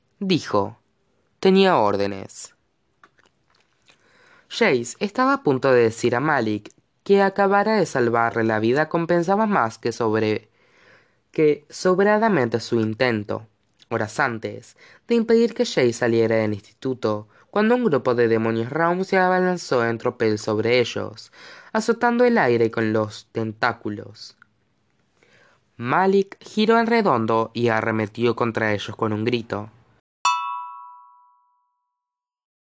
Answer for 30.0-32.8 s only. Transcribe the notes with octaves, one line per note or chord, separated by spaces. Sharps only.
B5 C#6 E6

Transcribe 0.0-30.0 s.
dijo. Tenía órdenes. Jace estaba a punto de decir a Malik que acabara de salvarle la vida compensaba más que sobre que sobradamente su intento, horas antes, de impedir que Jace saliera del instituto, cuando un grupo de demonios Raum se abalanzó en tropel sobre ellos, azotando el aire con los tentáculos. Malik giró en redondo y arremetió contra ellos con un grito.